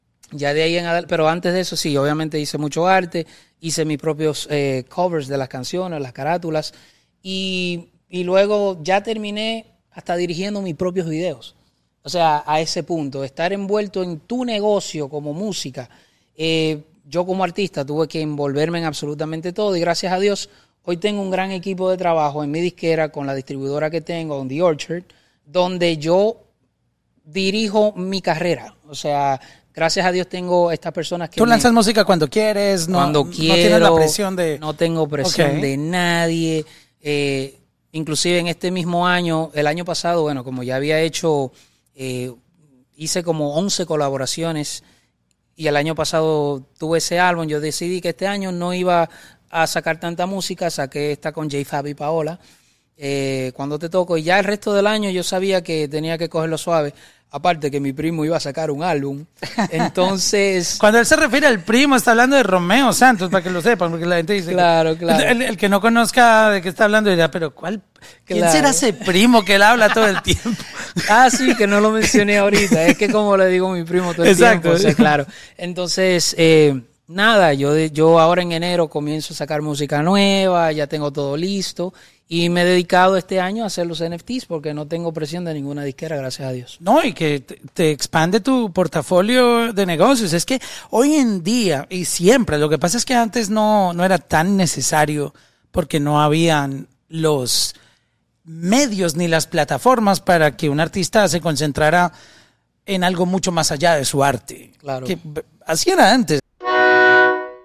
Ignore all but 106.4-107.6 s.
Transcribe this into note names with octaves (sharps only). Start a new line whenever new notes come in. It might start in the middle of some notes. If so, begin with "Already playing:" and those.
D#4 F#4 B4